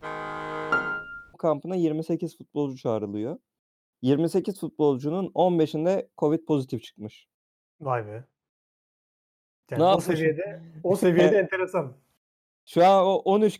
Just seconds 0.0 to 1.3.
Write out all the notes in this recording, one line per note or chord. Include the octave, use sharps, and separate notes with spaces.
G#2 B2 D#3
F6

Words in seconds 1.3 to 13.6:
kampına 28 futbolcu çağrılıyor. 28 futbolcunun 15'inde Covid pozitif çıkmış. Vay be. Yani Ne o yapmış? seviyede o seviyede enteresan. Şu an o 13